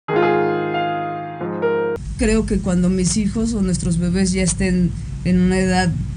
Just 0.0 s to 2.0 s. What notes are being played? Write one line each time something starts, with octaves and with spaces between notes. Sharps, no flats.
D#3 G#4
G#2 F4
G#4
F5
G#2 F3
A#4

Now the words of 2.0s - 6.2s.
creo que cuando mis hijos o nuestros bebés ya estén en una edad,